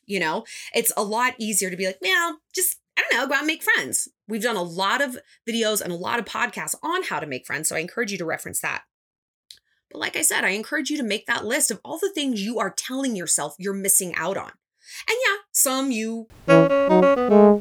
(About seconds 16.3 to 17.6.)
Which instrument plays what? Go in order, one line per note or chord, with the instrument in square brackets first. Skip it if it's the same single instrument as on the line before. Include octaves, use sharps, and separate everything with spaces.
[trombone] E3 [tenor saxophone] C#4
[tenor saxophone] C#4
[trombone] F#3 [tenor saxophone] D#4
[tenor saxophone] C#4
B3
[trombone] G#3 [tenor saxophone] A3